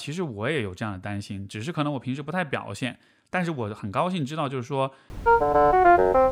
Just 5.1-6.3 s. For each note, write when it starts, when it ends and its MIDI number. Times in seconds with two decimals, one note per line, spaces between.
5.26 5.35 70
5.41 5.49 50
5.54 5.70 50
5.73 5.82 66
5.85 5.94 65
5.98 6.12 42
6.14 6.27 60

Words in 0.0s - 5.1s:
其实我也有这样的担心，只是可能我平时不太表现。但是我很高兴知道，就是说，